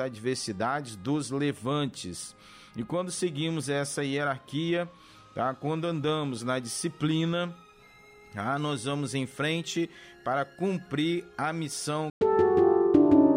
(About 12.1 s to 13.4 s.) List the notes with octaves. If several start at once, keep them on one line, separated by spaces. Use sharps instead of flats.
G4 A4
F#4 G#4
F4 G4
D4 E4
C#4 D#4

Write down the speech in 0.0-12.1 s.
adversidades dos levantes. E quando seguimos essa hierarquia, Tá? Quando andamos na disciplina, Ah, nós vamos em frente para cumprir a missão